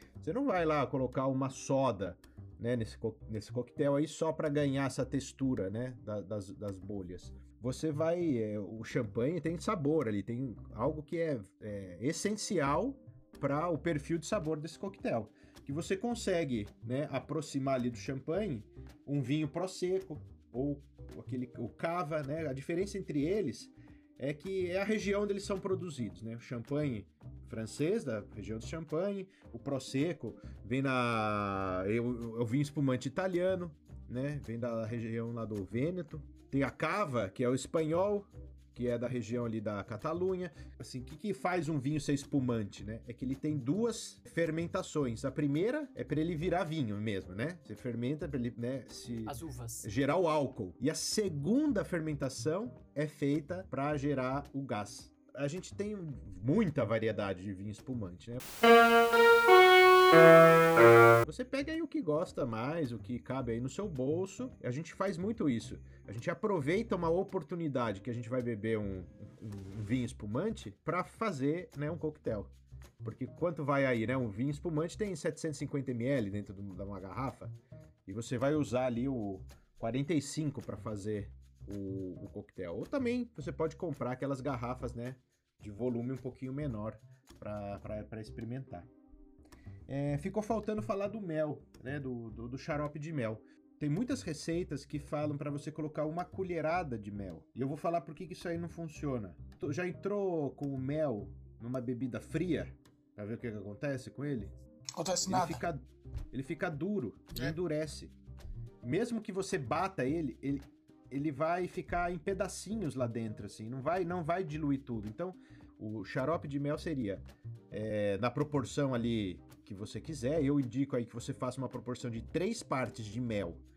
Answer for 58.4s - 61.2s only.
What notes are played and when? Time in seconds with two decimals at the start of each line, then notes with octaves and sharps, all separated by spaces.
58.63 A#3
59.13 A#4
59.49 F#4
60.12 E3
60.77 A#2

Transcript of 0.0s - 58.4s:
Você não vai lá colocar uma soda, né? Nesse, co nesse coquetel aí só para ganhar essa textura, né? Da, das, das bolhas. Você vai, é, o champanhe tem sabor ali, tem algo que é, é essencial para o perfil de sabor desse coquetel. Que você consegue, né? Aproximar ali do champanhe um vinho prosecco ou aquele o cava, né? A diferença entre eles é que é a região onde eles são produzidos, né? O champanhe francês, da região de Champagne, o prosecco vem na eu, vinho espumante italiano, né? Vem da região lá do Vêneto. Tem a cava, que é o espanhol, que é da região ali da Catalunha. Assim, o que, que faz um vinho ser espumante, né? É que ele tem duas fermentações. A primeira é para ele virar vinho mesmo, né? Você fermenta para ele, né, se As uvas. gerar o álcool. E a segunda fermentação é feita para gerar o gás a gente tem muita variedade de vinho espumante, né?